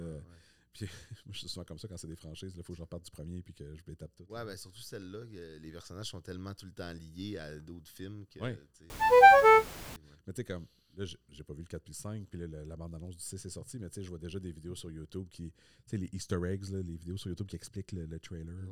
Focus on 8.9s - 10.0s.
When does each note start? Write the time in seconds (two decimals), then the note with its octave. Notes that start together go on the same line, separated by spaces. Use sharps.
9.01 A5
9.11 B4
9.22 G5
9.33 C#5
9.44 A4